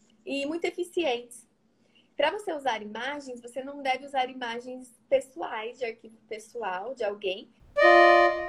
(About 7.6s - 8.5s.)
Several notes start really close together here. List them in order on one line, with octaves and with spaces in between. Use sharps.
D5 D#5 F4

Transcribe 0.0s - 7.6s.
e muito eficientes. Para você usar imagens, você não deve usar imagens pessoais, de arquivo pessoal de alguém,